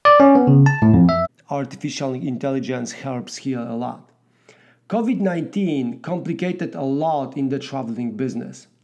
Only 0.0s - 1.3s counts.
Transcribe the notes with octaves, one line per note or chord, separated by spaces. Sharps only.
D5
C#4
B3
C#3
A5
A2
F2
E5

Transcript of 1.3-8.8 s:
artificial intelligence helps here a lot. Covid-19 complicated a lot in the traveling business